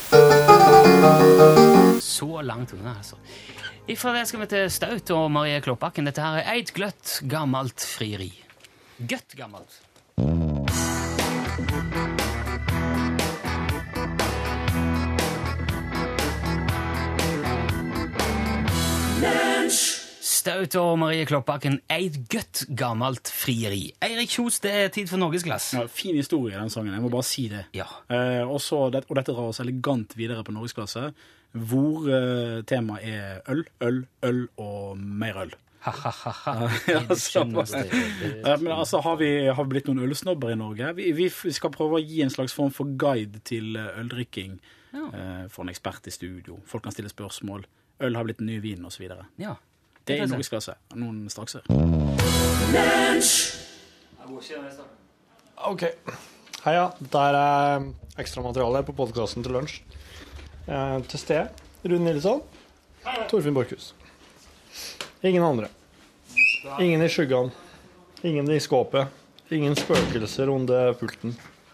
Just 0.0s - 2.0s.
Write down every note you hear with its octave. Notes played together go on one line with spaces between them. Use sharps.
D3 A#4
D3 A4
F3 G#4
G4
D3
G4
F#2 F4
D#3
F#2
D#3
A#3 G4
F#2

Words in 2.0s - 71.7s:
Så langt unna, altså. Ifra det skal vi til Staut og Marie Kloppbakken. Dette her er eit gløtt, gammelt frieri. Gøtt gammelt. Rista ut og Marie Kloppbakken eit godt gammelt frieri. Eirik Kjos, det er tid for norgesglass. Ja, fin historie, den sangen. Jeg må bare si det. Ja. Eh, også, og dette drar oss elegant videre på norgesglasset, hvor eh, temaet er øl, øl, øl og mer øl. Ha-ha-ha. Ja, så- men altså, har vi, har vi blitt noen ølsnobber i Norge? Vi, vi skal prøve å gi en slags form for guide til øldrikking. Ja. Eh, for en ekspert i studio. Folk kan stille spørsmål. Øl har blitt ny vin, osv. Ja. Det er i norgesklasse. Noen straks her. OK. Heia. Dette er ekstramateriale på podkasten til lunsj. Eh, til stede Rune Nilsson. Torfinn Borchhus. Ingen andre. Ingen i skyggene. Ingen i skåpet. Ingen spøkelser under pulten.